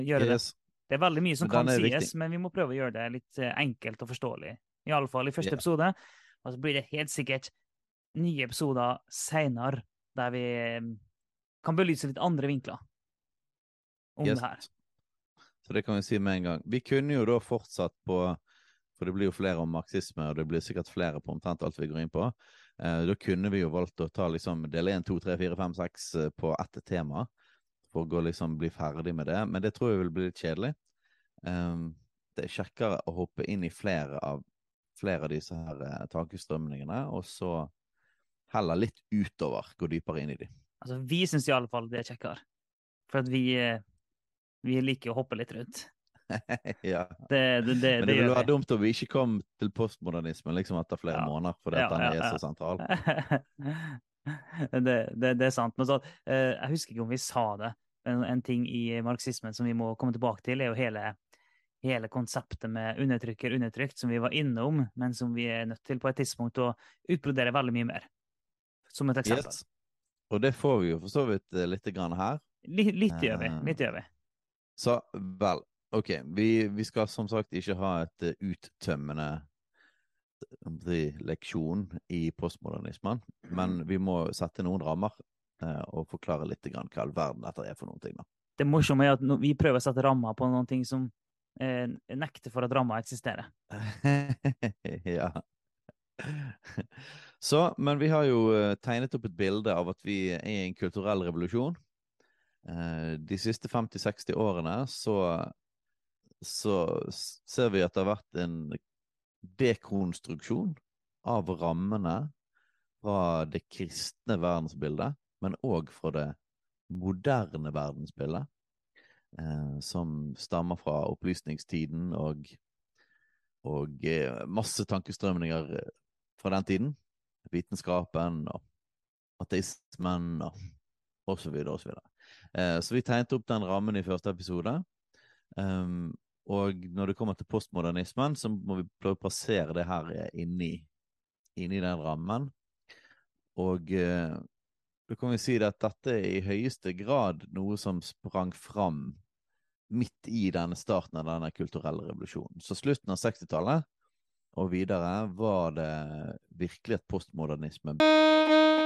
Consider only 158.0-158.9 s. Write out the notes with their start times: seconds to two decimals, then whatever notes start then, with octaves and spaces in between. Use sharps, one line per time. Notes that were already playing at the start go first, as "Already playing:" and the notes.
Already playing: D#4
158.48 D#4